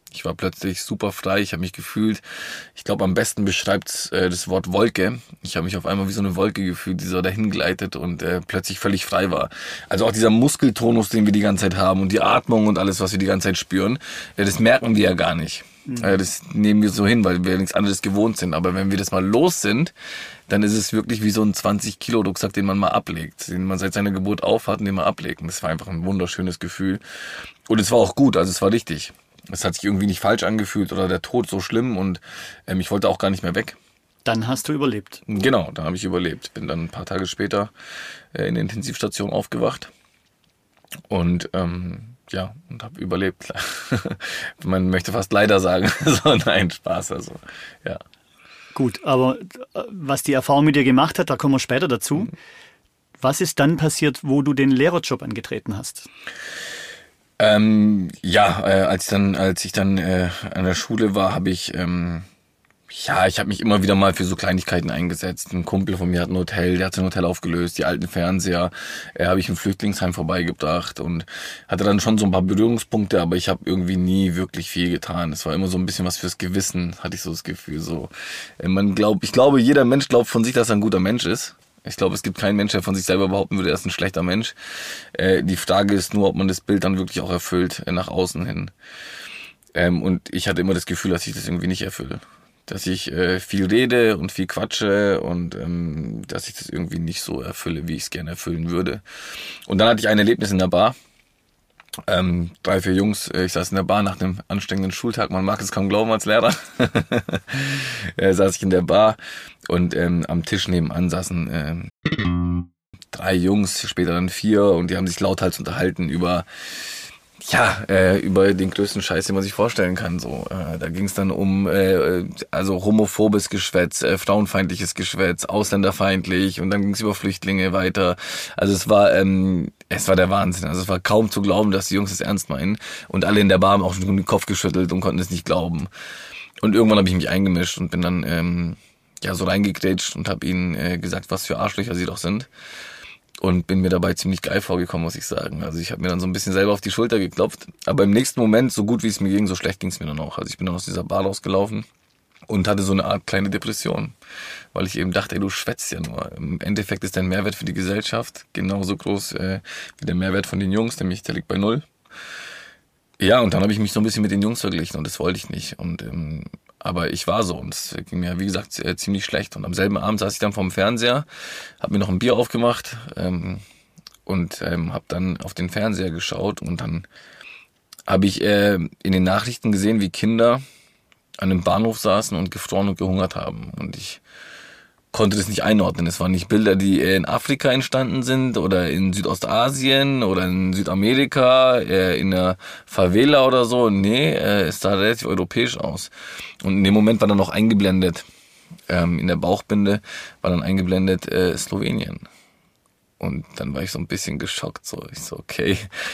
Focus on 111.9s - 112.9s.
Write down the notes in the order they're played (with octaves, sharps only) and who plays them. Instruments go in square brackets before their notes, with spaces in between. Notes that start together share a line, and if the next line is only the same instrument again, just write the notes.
[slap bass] D3
D#3
G2
F2